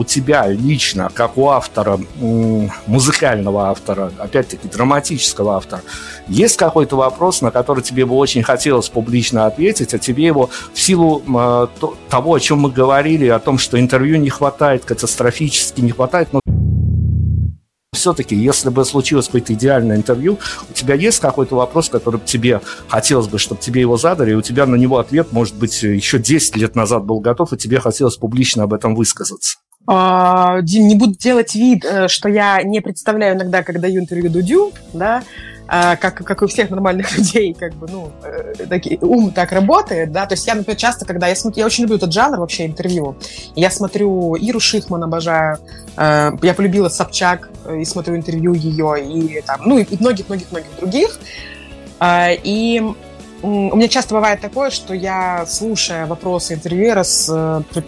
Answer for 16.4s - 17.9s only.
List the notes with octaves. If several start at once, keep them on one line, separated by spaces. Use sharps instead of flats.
E2 A2 D3 F#3